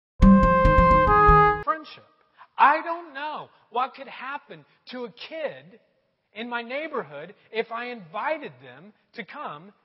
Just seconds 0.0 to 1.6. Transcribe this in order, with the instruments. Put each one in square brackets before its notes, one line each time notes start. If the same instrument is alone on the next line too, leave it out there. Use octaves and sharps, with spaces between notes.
[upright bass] G3 [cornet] C5
[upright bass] F3
D#3
F3
D#3
[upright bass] D#3 [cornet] G#4
[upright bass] D#3